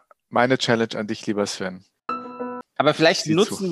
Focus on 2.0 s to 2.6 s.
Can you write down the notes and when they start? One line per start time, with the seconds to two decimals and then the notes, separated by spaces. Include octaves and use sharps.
2.09 B3 E6
2.24 B3
2.40 B3